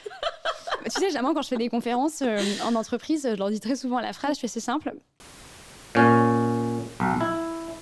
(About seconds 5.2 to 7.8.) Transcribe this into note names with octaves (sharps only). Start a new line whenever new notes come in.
A#2 C#4
B1
E4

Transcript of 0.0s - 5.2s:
tu sais, généralement, quand je fais des conférences euh, en entreprise, je leur dis très souvent la phrase, je fais c'est simple.